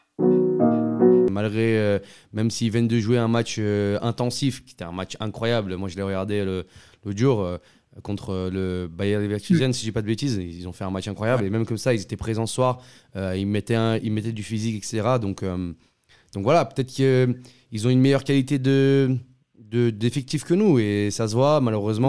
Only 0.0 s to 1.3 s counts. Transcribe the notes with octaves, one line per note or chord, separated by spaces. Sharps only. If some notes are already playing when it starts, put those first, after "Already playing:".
D#3 F#3 B3 F#4
A#2 A#3 D#4
F#3 B3 F#4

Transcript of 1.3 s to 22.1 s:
Malgré, euh, même s'ils viennent de jouer un match euh, intensif, qui était un match incroyable. Moi, je l'ai regardé le- l'autre jour. euh, contre le Bayer Leverkusen, si j'ai pas de bêtises, ils ont fait un match incroyable et même comme ça, ils étaient présents ce soir, ils mettaient un, ils mettaient du physique, etc. Donc, donc voilà, peut-être qu'ils ont une meilleure qualité de de- d'effectifs que nous et ça se voit malheureusement.